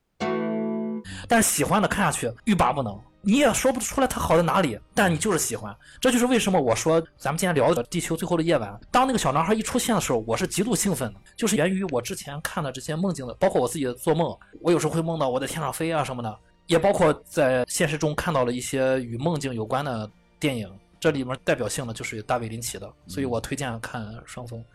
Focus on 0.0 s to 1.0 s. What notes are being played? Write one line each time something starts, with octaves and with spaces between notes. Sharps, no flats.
E3 A3 F#4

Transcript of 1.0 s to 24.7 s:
但是喜欢的看下去欲罢不能，你也说不出来它好在哪里，但你就是喜欢。这就是为什么我说咱们今天聊的《地球最后的夜晚》，当那个小男孩一出现的时候，我是极度兴奋的，就是源于我之前看的这些梦境的，包括我自己的做梦，我有时候会梦到我在天上飞啊什么的，也包括在现实中看到了一些与梦境有关的电影。这里面代表性的就是大卫林奇的，所以我推荐看《双峰》。